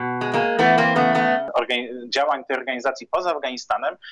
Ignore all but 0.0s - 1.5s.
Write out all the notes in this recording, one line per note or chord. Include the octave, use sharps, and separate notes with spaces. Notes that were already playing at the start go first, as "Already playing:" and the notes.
Already playing: B2
G#3
G#3 A#3
E3 A3 B3
A#3 C4
C#3 A3 B3
A3 B3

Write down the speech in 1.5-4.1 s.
działań tej organizacji poza Afganistanem,